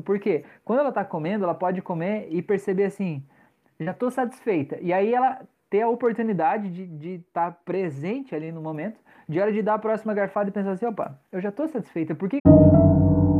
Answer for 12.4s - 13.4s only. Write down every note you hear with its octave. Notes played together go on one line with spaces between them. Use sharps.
G1 F#2 D#3 D#5
E5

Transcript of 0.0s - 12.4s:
Porque quando ela está comendo, ela pode comer e perceber assim, já estou satisfeita. E aí ela ter a oportunidade de estar tá presente ali no momento, de hora de dar a próxima garfada e pensar assim, opa, eu já estou satisfeita, por que,